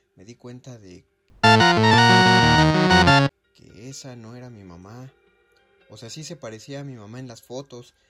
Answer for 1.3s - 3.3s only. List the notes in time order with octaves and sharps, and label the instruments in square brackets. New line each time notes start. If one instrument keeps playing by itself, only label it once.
[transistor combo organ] A2 F5 A5
F3 F#5 A#5
A2
A#5
A#2 A5
F#5 A#5
F#3
A#2
D#2
D#3
F#3
F2 F#5 A#5
C#3 F5 A5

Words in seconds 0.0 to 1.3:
me di cuenta de